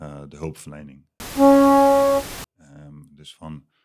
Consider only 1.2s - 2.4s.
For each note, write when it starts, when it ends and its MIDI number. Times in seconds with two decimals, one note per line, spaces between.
1.38 2.17 61